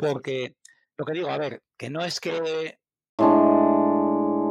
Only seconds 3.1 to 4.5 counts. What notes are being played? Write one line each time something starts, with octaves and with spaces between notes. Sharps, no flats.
A2 G#3 D4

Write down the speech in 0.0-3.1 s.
porque lo que digo, a ver, que no es que